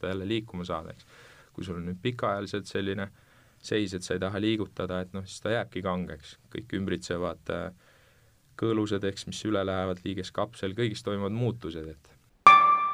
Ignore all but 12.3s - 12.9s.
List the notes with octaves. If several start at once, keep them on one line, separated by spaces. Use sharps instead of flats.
D6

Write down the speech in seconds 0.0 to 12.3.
ta jälle liikuma saada, eks. kui sul on nüüd pikaajaliselt selline seis, et sa ei taha liigutada, et noh, siis ta jääbki kangeks, kõik ümbritsevad äh, kõõlused, eks, mis üle lähevad, liigeskapsel, kõigis toimuvad muutused, et